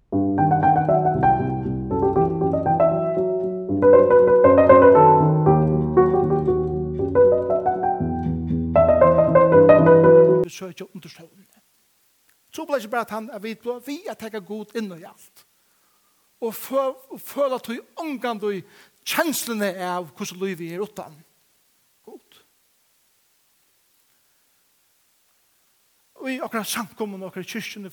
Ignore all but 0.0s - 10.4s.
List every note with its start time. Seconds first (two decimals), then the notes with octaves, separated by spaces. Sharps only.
0.12 G2
0.38 D#3 G5
0.51 F#5
0.63 D#3 G5
0.76 F#5
0.88 F#3 E5
1.05 F#5
1.14 C2
1.23 G5
1.39 C2
1.65 C2
1.90 F#2 A4
2.02 G4
2.16 E3 G4
2.41 F#2 G4
2.53 D#5
2.66 E3 G5
2.80 E5
2.91 F#3
3.17 F#3
3.43 F#3
3.69 G2
3.82 B4
3.93 F#3 C5
4.10 B4
4.19 F#3
4.27 B4
4.44 F#2 C5
4.58 D#5
4.69 F#2 C5
4.82 B4
4.95 D#3 A4
5.20 D#3
5.46 D#2 G4
5.72 F#3
5.97 F#3 F#4
6.14 G4
6.22 D#2
6.30 G4
6.47 D#2 F#4
6.73 F#3
6.99 F#2 G4
7.15 B4
7.24 F#3
7.32 D#5
7.49 F#3 E5
7.66 F#5
7.75 F#3
7.83 G5
8.00 E2
8.26 E2
8.50 E2
8.76 E2 E5
8.89 D#5
9.01 E3 C5
9.18 D#5
9.27 E3
9.35 C5
9.52 G2 B4
9.69 D#5
9.79 E3
9.86 B4
10.03 F#3 B4
10.29 F#3